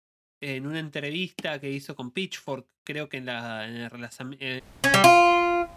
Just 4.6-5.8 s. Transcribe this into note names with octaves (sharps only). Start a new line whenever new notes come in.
C#4
G3
F4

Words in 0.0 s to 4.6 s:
en una entrevista que hizo con Pitchfork, creo que en, la, en el relanzam- en